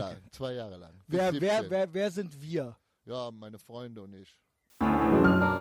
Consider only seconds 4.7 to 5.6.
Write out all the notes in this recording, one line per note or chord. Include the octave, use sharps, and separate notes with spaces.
D2 D3 C#4 E4
C#3 E3
F#2 B2 G#3 D4 F4
F6
A#3 D4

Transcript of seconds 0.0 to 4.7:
lang. Zwei Jahre lang. Wer, wer, 17. wer, wer sind wir? Ja, meine Freunde und ich.